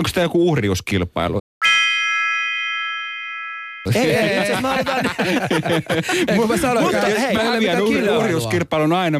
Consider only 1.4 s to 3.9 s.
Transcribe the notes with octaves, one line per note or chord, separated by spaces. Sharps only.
E6 G#6 B6 C7 D#7 G7